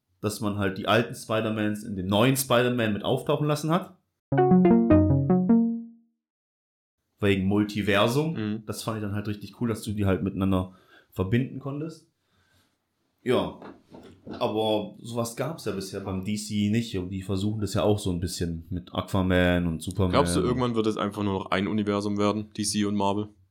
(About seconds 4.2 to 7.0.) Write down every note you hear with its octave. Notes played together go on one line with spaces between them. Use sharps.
C#3
F#4 F#5
F#3
F4 F5
A#3
F#2 D#4 D#5
C#3
F#3
A#3